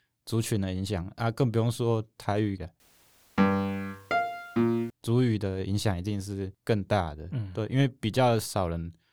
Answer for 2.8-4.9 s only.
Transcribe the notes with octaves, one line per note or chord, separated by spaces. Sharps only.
G2
F5
A#2